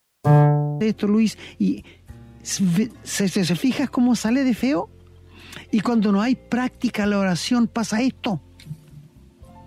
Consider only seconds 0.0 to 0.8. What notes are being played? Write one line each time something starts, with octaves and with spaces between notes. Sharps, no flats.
D3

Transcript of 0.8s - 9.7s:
esto Luis. Y se, se, fijas cómo sale de feo. Y cuando no hay práctica la oración pasa esto.